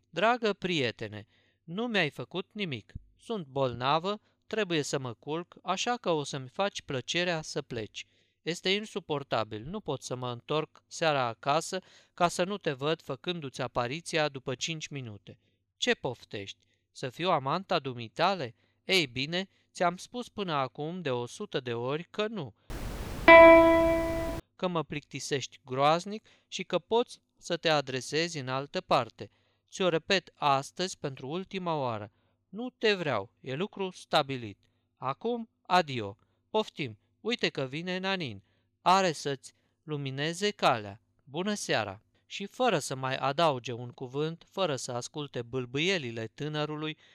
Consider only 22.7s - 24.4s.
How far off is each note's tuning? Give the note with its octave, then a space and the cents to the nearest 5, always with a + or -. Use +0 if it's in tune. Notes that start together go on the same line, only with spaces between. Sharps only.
E4 +5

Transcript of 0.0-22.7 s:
Dragă prietene, nu mi-ai făcut nimic. Sunt bolnavă, trebuie să mă culc, așa că o să-mi faci plăcerea să pleci. Este insuportabil, nu pot să mă întorc seara acasă ca să nu te văd făcându-ți apariția după cinci minute. Ce poftești? Să fiu amanta dumitale? Ei bine, ți-am spus până acum de o sută de ori că nu,